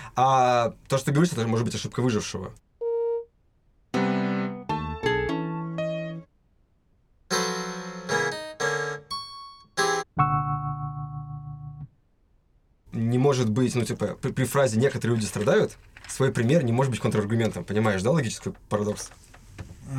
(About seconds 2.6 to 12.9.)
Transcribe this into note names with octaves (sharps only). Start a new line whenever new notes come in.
A#4
C3 G3 B3
D#2 A3 A5
B1 G#4 A4
E3 C#4
D#5
F3 F#3 F#4 A4 B4 C5
C#3 E3 A#3 B3
D#4
D3 A#3 C#4
C#6
E3 C4 G4 G#4 C5 D6
C2 A#2 D3 F#5 C#6 E6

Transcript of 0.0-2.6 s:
А то, что ты говоришь, это может быть ошибка выжившего.